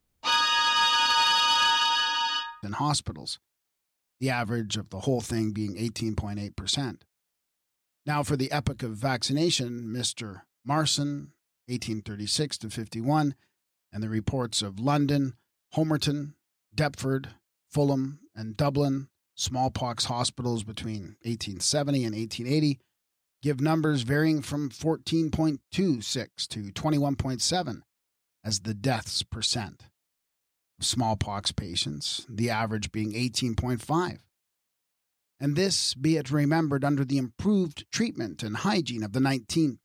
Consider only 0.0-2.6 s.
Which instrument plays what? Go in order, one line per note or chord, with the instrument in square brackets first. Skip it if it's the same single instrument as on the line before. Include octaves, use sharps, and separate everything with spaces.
[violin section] A#5 D#6 F#6 G#6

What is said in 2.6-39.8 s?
in hospitals the average of the whole thing being 18.8%. Now, for the epoch of vaccination, Mr. Marson, 1836 to 51, and the reports of London, Homerton, Deptford, Fulham, and Dublin smallpox hospitals between 1870 and 1880 give numbers varying from 14.26 to 21.7 as the deaths percent smallpox patients, the average being 18.5. And this be it remembered under the improved treatment and hygiene of the 19th